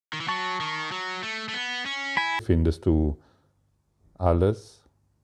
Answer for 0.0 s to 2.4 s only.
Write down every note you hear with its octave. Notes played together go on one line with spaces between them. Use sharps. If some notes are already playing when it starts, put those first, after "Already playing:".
D#3
E3
F#3 A5 C#6
D#3
F#3
A3
A3
B3
C#4
E4 G#5 B5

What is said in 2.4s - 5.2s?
findest du alles,